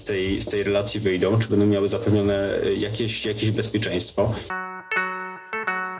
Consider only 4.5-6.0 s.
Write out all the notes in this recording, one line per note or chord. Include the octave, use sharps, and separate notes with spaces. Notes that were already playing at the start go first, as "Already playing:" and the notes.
Already playing: F#3 F#4
A4
F#3 F#4
A3 A4
F#3 F#4